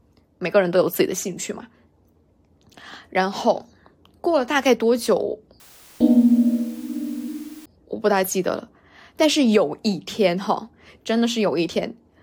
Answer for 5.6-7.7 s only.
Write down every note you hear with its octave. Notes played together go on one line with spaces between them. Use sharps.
A#3 B3 D4 D#4